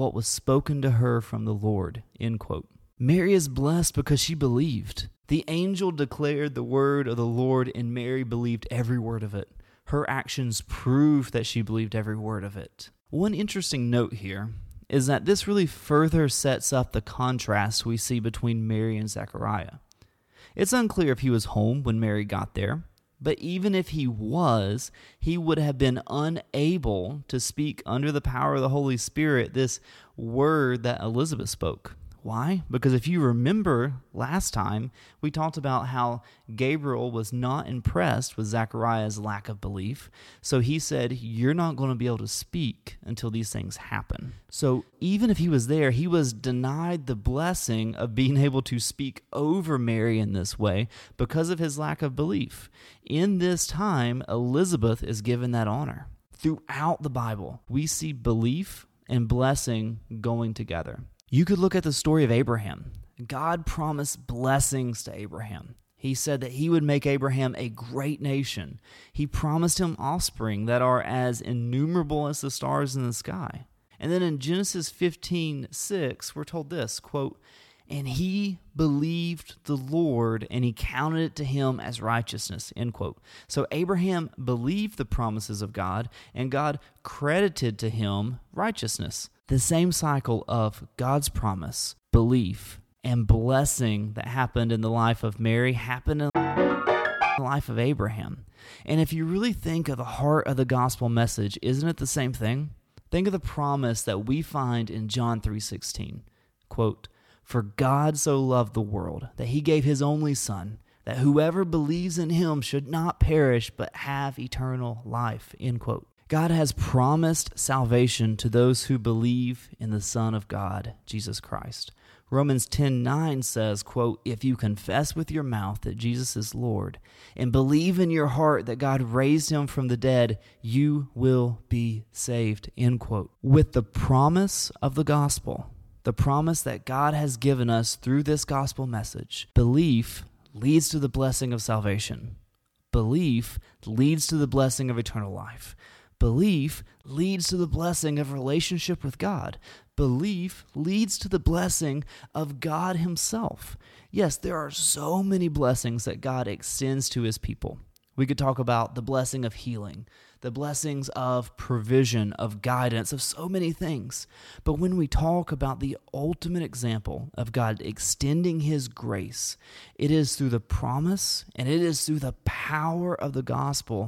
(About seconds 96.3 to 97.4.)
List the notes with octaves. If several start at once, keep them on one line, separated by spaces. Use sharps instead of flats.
F#1 E4 F#5 A5
F#3 B3 C#4 D4
C#6 D#6 F6
F#4 G#4 A#4 D5 D#5
F6 G#6
F5 G5 G#5 D6 D7 D#7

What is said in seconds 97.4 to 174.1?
the life of Abraham. And if you really think of the heart of the gospel message, isn't it the same thing? Think of the promise that we find in John 3:16. Quote, "For God so loved the world that he gave his only son, that whoever believes in him should not perish but have eternal life." End quote. God has promised salvation to those who believe in the Son of God, Jesus Christ. Romans 10:9 says, quote, "If you confess with your mouth that Jesus is Lord and believe in your heart that God raised him from the dead, you will be saved." End quote. With the promise of the gospel, the promise that God has given us through this gospel message, belief leads to the blessing of salvation. Belief leads to the blessing of eternal life. Belief leads to the blessing of relationship with God. Belief leads to the blessing of God Himself. Yes, there are so many blessings that God extends to His people. We could talk about the blessing of healing, the blessings of provision, of guidance, of so many things. But when we talk about the ultimate example of God extending His grace, it is through the promise and it is through the power of the gospel